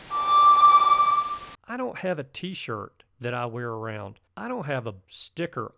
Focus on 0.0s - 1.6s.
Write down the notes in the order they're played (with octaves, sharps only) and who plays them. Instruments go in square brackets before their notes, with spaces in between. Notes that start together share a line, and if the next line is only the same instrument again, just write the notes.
[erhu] D6